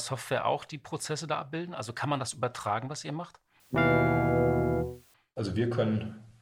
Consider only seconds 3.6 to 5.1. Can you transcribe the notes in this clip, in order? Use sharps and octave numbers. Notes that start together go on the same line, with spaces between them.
D#2 B2 E3 F5